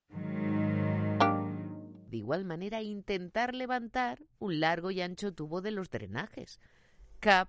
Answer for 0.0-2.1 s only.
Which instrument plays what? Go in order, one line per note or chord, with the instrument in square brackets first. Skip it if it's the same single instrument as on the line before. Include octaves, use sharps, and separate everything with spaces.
[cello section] G#2 D#3 F#3
[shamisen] A#3 D4 G4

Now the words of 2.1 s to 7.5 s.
de igual manera intentar levantar un largo y ancho tubo de los drenajes. K